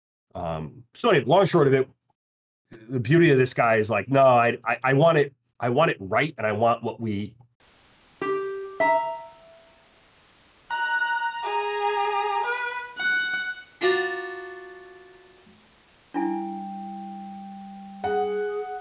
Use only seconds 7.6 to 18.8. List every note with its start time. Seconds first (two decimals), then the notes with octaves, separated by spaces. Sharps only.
8.21 G4
8.80 E5 A#5
10.71 A#5 F#6
11.43 G#4
12.44 B4
12.98 F#5
13.81 D4 F4 F#4 D5 A#5
16.14 G3 D4 E4 G5 G#5
18.04 G#4 F#5